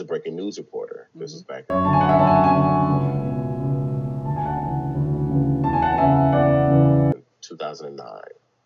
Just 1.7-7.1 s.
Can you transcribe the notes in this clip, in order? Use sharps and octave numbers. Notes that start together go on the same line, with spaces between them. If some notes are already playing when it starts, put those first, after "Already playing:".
Already playing: F#2 C#5 E5
D3 A5
G#5
F#5
E5 G#5
F#2 A5
G#5
F#5
E5 G#5
D3
C#2
B2
C#2
B2
D2 A5
G#5
F#5 A5
C#3 E3
D2
C#3 E3
E2 A5
G#5
F#5 A5
C#3 E3 E5 G#5
E2 D5 F#5
C#3 E3